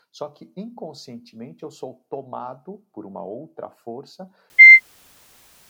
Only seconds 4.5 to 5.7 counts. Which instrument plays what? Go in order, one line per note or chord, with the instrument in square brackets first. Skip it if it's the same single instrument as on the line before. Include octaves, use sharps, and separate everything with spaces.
[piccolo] C7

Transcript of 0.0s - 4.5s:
Só que inconscientemente eu sou tomado por uma outra força